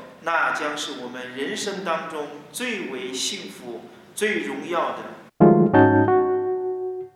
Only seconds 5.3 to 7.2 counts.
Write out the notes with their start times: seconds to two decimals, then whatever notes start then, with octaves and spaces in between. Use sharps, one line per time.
5.40 D#3 F3 F#3 G#3 A3 F4
5.73 G#2 C#4 D#4 F#4 A5 G6
6.08 F#4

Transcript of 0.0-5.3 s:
那将是我们人生当中最为幸福、最荣耀的